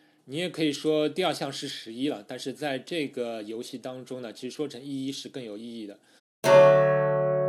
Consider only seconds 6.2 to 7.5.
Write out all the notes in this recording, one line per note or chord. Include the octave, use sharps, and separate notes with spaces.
D3 F#3 A3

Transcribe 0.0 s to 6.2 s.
你也可以说第二项是十一了，但是在这个游戏当中呢，其实说成一一是更有意义的。